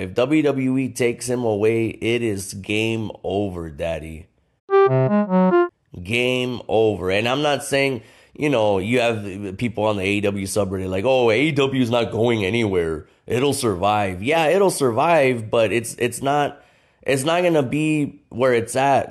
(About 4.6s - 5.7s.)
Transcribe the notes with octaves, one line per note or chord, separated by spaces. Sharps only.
G4
C3
G#3
F#3
F4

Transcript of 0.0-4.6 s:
If WWE takes him away, it is game over, daddy.